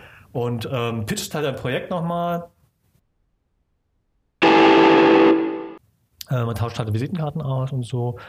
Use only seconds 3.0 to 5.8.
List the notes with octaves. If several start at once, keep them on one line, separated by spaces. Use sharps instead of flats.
E4 G4 A4 B4 G#5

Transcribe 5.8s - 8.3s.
Äh, man tauscht halt Visitenkarten aus und so.